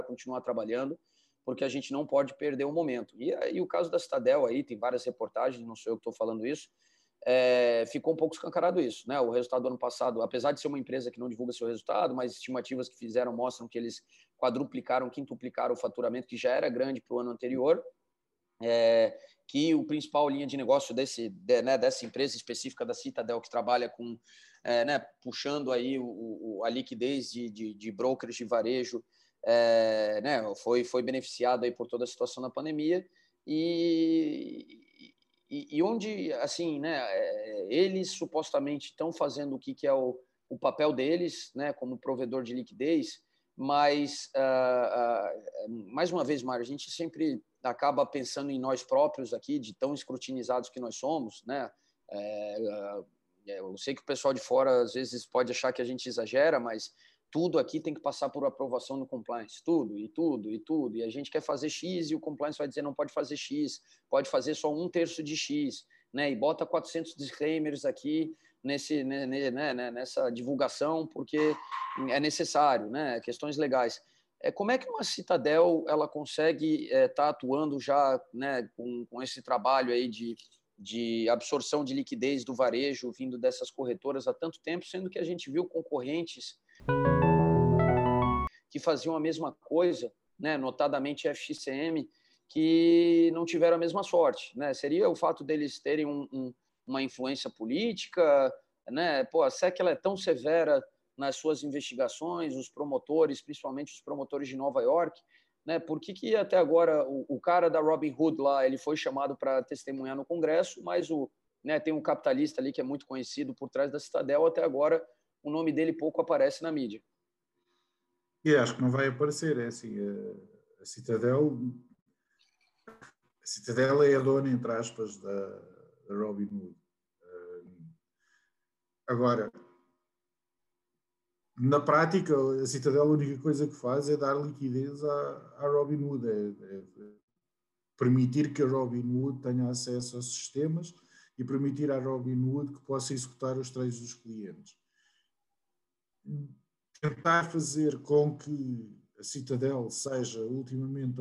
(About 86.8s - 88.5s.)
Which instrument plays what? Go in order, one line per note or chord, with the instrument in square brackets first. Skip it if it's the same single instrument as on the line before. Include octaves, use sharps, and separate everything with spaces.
[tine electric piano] C#3 B4
E2 C#5
E2 A5
E2
B2
B2
E5
B2 F#5
A5
B2 B5
C#2 C#6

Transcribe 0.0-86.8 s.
continuar trabalhando, porque a gente não pode perder o momento. E aí o caso da Citadel aí, tem várias reportagens, não sou eu que estou falando isso, é, ficou um pouco escancarado isso. Né? O resultado do ano passado, apesar de ser uma empresa que não divulga seu resultado, mas estimativas que fizeram mostram que eles quadruplicaram, quintuplicaram o faturamento, que já era grande para o ano anterior. É, que o principal linha de negócio desse, de, né, dessa empresa específica da Citadel, que trabalha com, é, né, puxando aí o, o, a liquidez de, de, de brokers de varejo, é, né, foi, foi beneficiado aí por toda a situação da pandemia, e, e, e, onde, assim, né, é, eles supostamente estão fazendo o que, que é o, o papel deles, né, como provedor de liquidez, mas, uh, uh, mais uma vez, Mário, a gente sempre acaba pensando em nós próprios aqui, de tão escrutinizados que nós somos, né, é, uh, eu sei que o pessoal de fora às vezes pode achar que a gente exagera, mas tudo aqui tem que passar por aprovação no compliance, tudo, e tudo, e tudo. E a gente quer fazer X e o compliance vai dizer não pode fazer X, pode fazer só um terço de X, né? E bota 400 disclaimers aqui nesse, né, né, né, nessa divulgação porque é necessário, né? Questões legais. É, como é que uma Citadel ela consegue estar é, tá atuando já né, com, com esse trabalho aí de, de absorção de liquidez do varejo vindo dessas corretoras há tanto tempo, sendo que a gente viu concorrentes